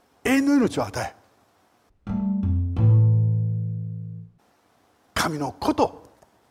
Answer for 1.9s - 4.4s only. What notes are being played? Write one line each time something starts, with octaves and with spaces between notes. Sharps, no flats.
G3 A3
F2
A2 E3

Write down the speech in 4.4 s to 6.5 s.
神の子と